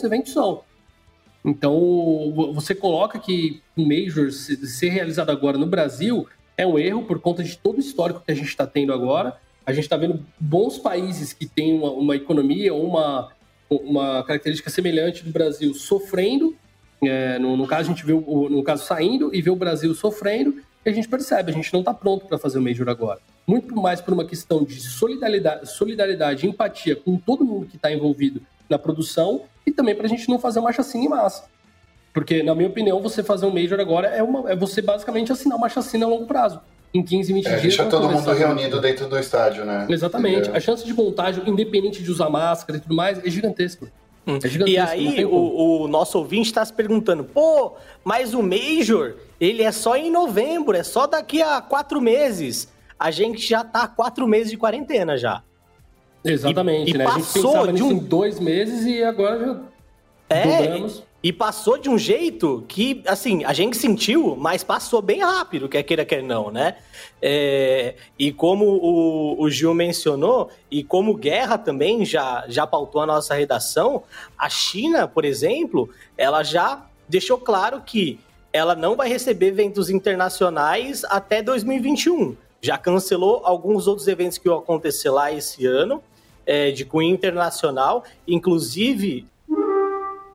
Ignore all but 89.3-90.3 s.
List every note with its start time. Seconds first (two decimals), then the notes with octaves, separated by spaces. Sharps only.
89.49 D#4
89.54 G#4
89.59 A4
89.65 G4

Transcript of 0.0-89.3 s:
eventos são. Então, você coloca que o Major ser realizado agora no Brasil é um erro por conta de todo o histórico que a gente está tendo agora. A gente está vendo bons países que têm uma, uma economia ou uma, uma característica semelhante do Brasil sofrendo. É, no, no, caso, a gente vê o, no caso saindo e vê o Brasil sofrendo, e a gente percebe, a gente não está pronto para fazer o Major agora. Muito mais por uma questão de solidariedade, solidariedade empatia com todo mundo que está envolvido na produção e também para a gente não fazer uma chacina em massa. Porque, na minha opinião, você fazer um Major agora é, uma, é você basicamente assinar uma chacina a longo prazo. Em 15, 20 é, dias. Deixa todo mundo reunido dentro do estádio, né? Exatamente. A chance de contágio, independente de usar máscara e tudo mais, é gigantesco. Hum. É gigantesco, e aí, o, o, nosso ouvinte está se perguntando: pô, mas o Major, ele é só em novembro, é só daqui a quatro meses. A gente já tá quatro meses de quarentena já. Exatamente, e, né? E gente pensava de um... dois meses e agora já é, dobramos. E passou de um jeito que, assim, a gente sentiu, mas passou bem rápido, quer queira, quer não, né? É, e como o, o Gil mencionou, e como Guerra também já, já pautou a nossa redação, a China, por exemplo, ela já deixou claro que ela não vai receber eventos internacionais até 2021. Já cancelou alguns outros eventos que iam acontecer lá esse ano é, de cunho internacional. Inclusive,